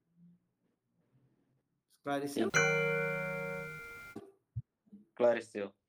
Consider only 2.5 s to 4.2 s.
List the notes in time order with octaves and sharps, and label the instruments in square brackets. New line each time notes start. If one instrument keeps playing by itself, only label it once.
[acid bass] D#3 [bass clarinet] F#3 [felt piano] A#4 F#6 [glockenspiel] F6 C7 D7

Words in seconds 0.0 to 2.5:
Esclareceu?